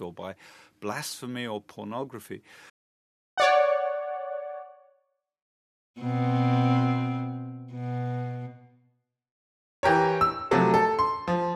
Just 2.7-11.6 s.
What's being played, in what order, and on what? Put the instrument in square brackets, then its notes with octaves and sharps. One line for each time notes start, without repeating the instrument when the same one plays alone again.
[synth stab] C#5 D5 F#5
[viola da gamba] B2 C4
B2
[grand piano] E3 G4 A#4 C#5
E6
C3 F3 F#3 A3
A4
C6
F3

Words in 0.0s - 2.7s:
or by blasphemy or pornography,